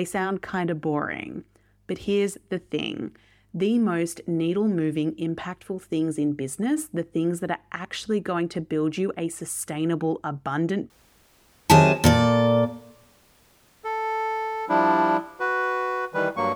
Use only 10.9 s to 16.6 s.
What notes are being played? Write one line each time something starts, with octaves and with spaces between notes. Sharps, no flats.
C3 D#3 F#3 G#4 G#5 A5
A#2 A4 D5
A4
F3 G3 D4 E4
F#4 B4
D#3 E3 G3 B4
G2 F#3 A#3 C#6